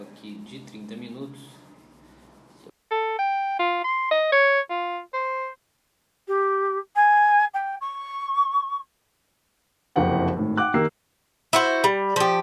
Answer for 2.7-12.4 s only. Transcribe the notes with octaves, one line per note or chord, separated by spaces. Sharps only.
A4
G5
F4
C6
D#5
C#5
F4
C5
G4
G#5
G5
C#6
F#1 C2 F2 F#5 G5
G#1 A2
F#5 G5 D6 F#6
D#3 A#3 G4 E6 C7
E4 F#4 C5
G3
F3 G4